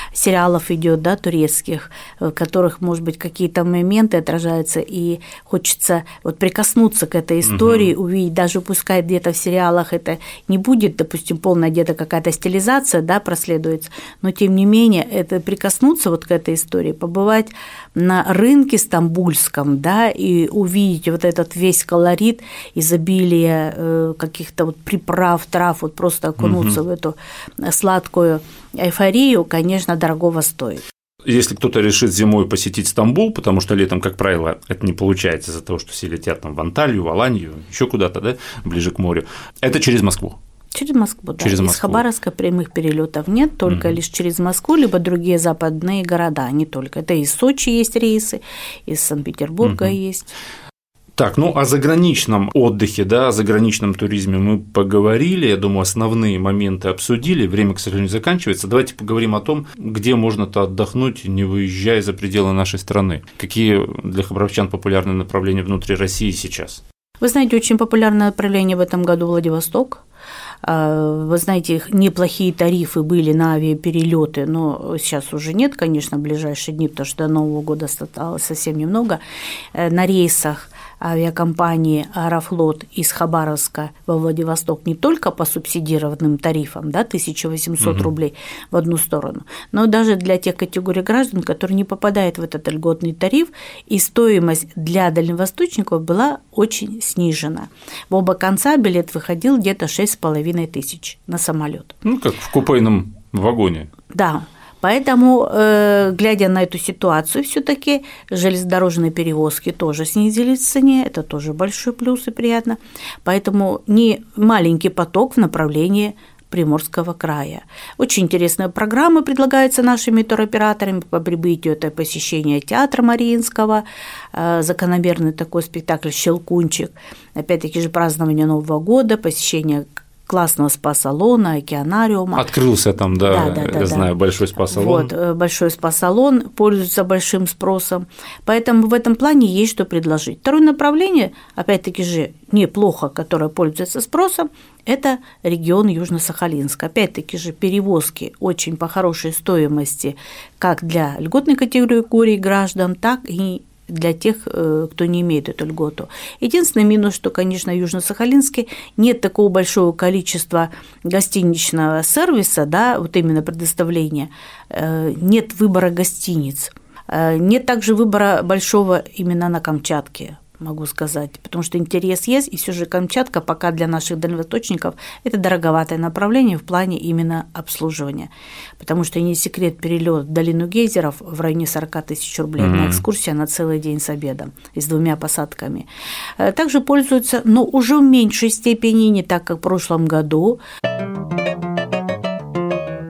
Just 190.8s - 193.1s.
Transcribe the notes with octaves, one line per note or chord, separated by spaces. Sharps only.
B1 D5 E5
G3
D#2
F3
D5
E2 C#5 D#5
F3
B1 D5 E5
F#3 C#5 D#5
G#2 C#5 D#5
F#3 D5 E5
D2
F3
D#2 C#5 D#5
E3